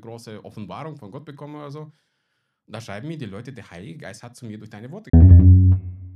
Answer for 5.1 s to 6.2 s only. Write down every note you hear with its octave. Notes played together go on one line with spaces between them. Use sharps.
E2
F#2
F2
F#2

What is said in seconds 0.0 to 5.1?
große Offenbarung von Gott bekommen oder so. Da schreiben mir die Leute, der Heilige Geist hat zu mir durch deine Worte